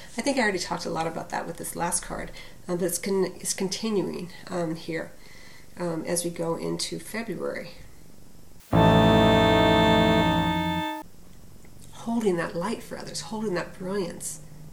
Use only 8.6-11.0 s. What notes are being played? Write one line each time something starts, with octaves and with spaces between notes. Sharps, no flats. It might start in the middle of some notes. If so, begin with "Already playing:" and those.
A1 F2 E3 A3 D#4 A5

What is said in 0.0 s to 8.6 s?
I think I already talked a lot about that with this last card, uh, but it's, con- it's continuing um, here um, as we go into February.